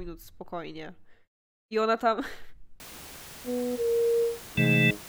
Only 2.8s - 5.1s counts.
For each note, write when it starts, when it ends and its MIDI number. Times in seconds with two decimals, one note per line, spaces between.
3.46 3.74 59
3.78 4.32 70
4.57 4.92 44
4.57 4.90 48
4.57 4.90 52
4.57 4.90 57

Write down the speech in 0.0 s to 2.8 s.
minut spokojnie. I ona tam